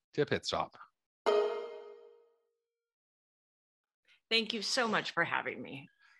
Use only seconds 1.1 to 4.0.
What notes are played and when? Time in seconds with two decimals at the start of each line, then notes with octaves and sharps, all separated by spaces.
1.26 G#4 A#4 D#5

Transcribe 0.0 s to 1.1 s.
to Pit Stop.